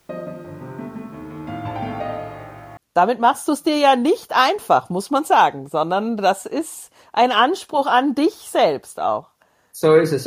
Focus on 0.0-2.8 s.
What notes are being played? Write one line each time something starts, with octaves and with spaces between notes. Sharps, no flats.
F3 D#5
F3
G1
C3
A3
A3
D#2
D#2
A2 F5
A#1 A5
G5
A3 F5
D#5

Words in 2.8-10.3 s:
Damit machst du es dir ja nicht einfach, muss man sagen, sondern das ist ein Anspruch an dich selbst auch. So ist es.